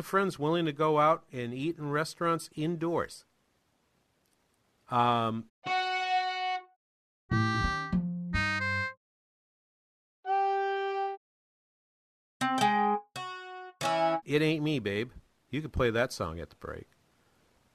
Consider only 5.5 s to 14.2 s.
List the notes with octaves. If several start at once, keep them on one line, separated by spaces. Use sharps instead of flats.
F#4 F#5
A2 G4
D#3 C#4
F3
G2 D#4
C5
G4 G5
C4
G#3 G5
F#4
E3 C#4 E4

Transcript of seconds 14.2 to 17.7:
it ain't me, babe. You could play that song at the break.